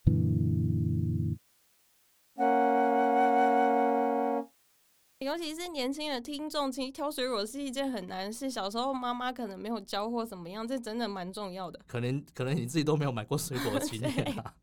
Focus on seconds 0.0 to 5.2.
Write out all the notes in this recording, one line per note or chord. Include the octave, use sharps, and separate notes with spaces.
F#2 A#2 D3 E3
A#3 C#4 F#5